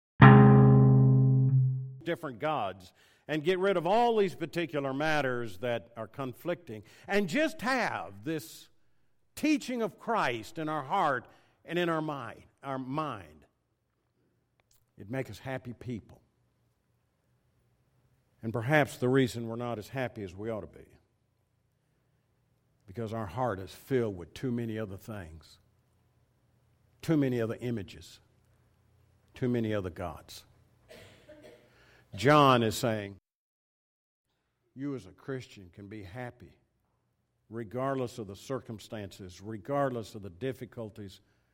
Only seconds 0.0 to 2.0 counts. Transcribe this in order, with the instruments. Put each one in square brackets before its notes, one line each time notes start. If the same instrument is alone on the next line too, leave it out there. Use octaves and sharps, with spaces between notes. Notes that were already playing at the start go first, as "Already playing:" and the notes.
[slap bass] C3 G#3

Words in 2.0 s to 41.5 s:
different gods, and get rid of all these particular matters that are conflicting, and just have this teaching of Christ in our heart and in our mind, our mind. It'd make us happy people. And perhaps the reason we're not as happy as we ought to be because our heart is filled with too many other things, too many other images, too many other gods. John is saying, You as a Christian can be happy regardless of the circumstances, regardless of the difficulties,